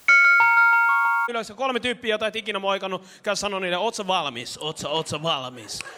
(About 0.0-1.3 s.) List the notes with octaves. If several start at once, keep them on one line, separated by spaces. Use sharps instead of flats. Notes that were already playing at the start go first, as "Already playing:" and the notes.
F6 C#7
F6
A#5
F6
A#5
C#6
A#5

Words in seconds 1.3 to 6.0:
ylös. Kolme tyyppiä, jota et ikinä moikannut. Käy sanoa niille, oot sä valmis, oot sä, oot sä valmis,